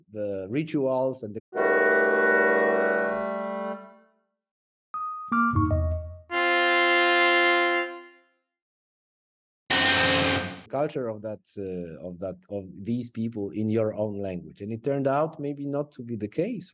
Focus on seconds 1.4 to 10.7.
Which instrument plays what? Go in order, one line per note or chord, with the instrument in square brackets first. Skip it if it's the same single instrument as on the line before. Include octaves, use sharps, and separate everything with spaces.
[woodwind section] C#2 D#3 F#4 [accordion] G3 A3
[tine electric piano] D#6
A#3 D6 F6
E2 G2 C3 D#4 C#6
E2 D#5
[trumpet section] C4 F4
[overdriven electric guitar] F#2 C4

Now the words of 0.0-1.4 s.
the rituals and the